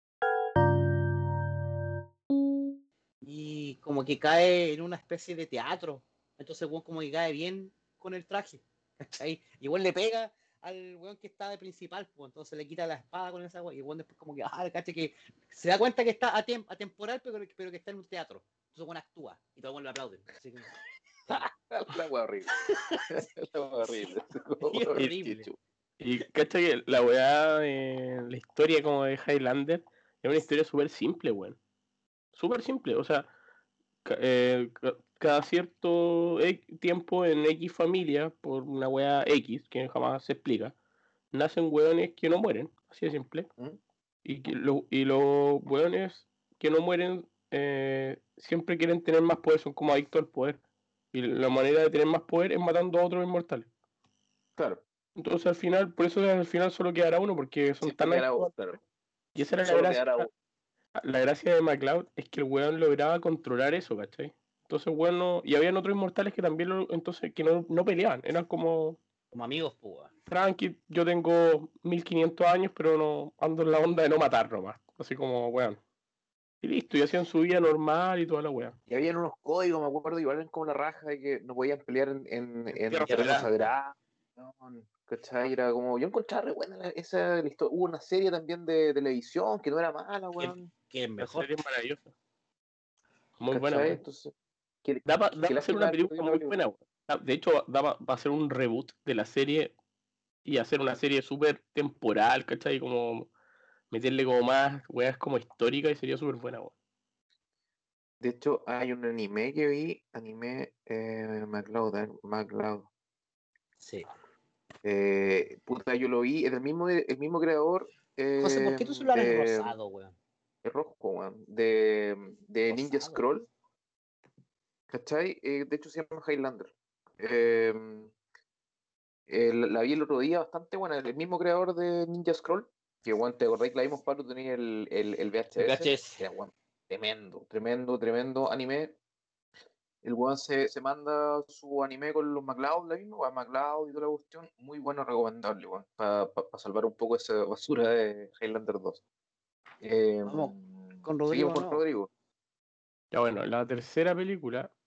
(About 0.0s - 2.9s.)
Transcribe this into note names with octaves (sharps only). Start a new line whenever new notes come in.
A4 B4 F#5 G5 F6 G#6
G2 C#3 F4 D5 A#5 G6
C#4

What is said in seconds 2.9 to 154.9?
Y como que cae en una especie de teatro. Entonces, weón, como que cae bien con el traje. ¿Cachai? Y weón le pega al weón que está de principal, pues entonces le quita la espada con esa weón. Y weón después como que, ah, caché que se da cuenta que está atem- atemporal, pero, pero que está en un teatro. Entonces weón actúa. Y todo el weón lo aplaude. Así que- La wea horrible. La wea horrible. Horrible. Y cacha que la weá de la historia como de Highlander es una historia súper simple, weón. Súper simple, o sea, eh, ca- cada cierto e- tiempo en X familia, por una weá X, que jamás se explica, nacen weones que no mueren, así de simple. ¿Mm? Y, que lo- y los weones que no mueren eh, siempre quieren tener más poder, son como adictos al poder. Y la manera de tener más poder es matando a otros inmortales. Claro. Entonces al final, por eso al final solo quedará uno, porque son tan claro. Y esa era la gracia, la gracia de MacLeod, es que el weón lograba controlar eso, ¿cachai? Entonces, bueno, y habían otros inmortales que también lo, entonces, que no, no peleaban, eran como, Como amigos, pues weón. tranqui, yo tengo 1500 años, pero no ando en la onda de no matar nomás, así como, weón. Y listo, y hacían su vida normal y toda la weá. Y habían unos códigos, me acuerdo, igual eran como la raja de que no podían pelear en, en, en Tierra. ¿Cachai? Era como, yo encontraba re buena la- esa la historia. Hubo una serie también de televisión que no era mala, weón. Que es La mejor. serie es maravillosa. Muy ¿Cachai? buena, weón. Entonces, que- Da para hacer una película muy buena, weón. Ah, De hecho, da pa- va a ser un reboot de la serie y hacer una serie súper temporal, ¿cachai? Como meterle como más weas como histórica y sería súper buena, weón. De hecho, hay un anime que vi, anime eh, MacLeod, eh, MacLeod. Sí. Eh, puta, yo lo vi, es el mismo, el mismo creador. Eh, José, ¿por qué tu celular es de- rosado, weón? Es rojo, weón. De, de Ninja. Scroll. ¿Cachai? Eh, de hecho se llama Highlander. Eh, eh, la, la vi el otro día, bastante buena. El mismo creador de Ninja Scroll. Que, weón, te acordáis que la vimos, Pablo, tenía el, el, el VHS. El VHS. Era, weón, tremendo, tremendo, tremendo anime. El weón se, se manda su anime con los MacLeod, la misma, weón, MacLeod y toda la cuestión. Muy bueno, recomendable, weón. Para salvar un poco esa basura de Highlander 2. Eh, Vamos, con Rodrigo, seguimos con ¿no? Rodrigo. Ya bueno, la tercera película,